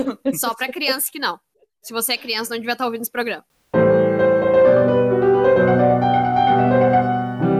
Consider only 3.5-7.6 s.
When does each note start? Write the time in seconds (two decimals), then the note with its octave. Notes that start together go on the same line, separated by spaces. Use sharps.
3.74 A2 E3 G3 C5
4.19 C5
4.42 C5
4.54 C5
4.65 B2 G3 D5
4.76 D5
4.88 B4
5.11 F#4
5.22 G4
5.33 B4
5.44 C5
5.56 B2 F#3 C5
5.68 F#5
5.79 D5
5.90 F#5
6.02 G5
6.14 F#5
6.25 F#5
6.36 G5
6.47 B2 G3 F#5
6.59 E5
6.71 C5
6.81 F#5
6.93 F#5
7.39 C3 E3 G3